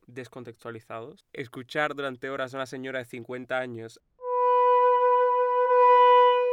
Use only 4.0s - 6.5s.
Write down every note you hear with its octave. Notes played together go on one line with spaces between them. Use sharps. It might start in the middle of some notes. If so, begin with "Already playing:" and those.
B4
B4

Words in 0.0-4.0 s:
descontextualizados. Escuchar durante horas a una señora de 50 años